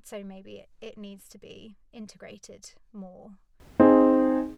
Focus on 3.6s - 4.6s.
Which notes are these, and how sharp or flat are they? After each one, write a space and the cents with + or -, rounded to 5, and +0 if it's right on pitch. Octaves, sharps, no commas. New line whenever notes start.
C4 +0 D#4 +0 G#4 +0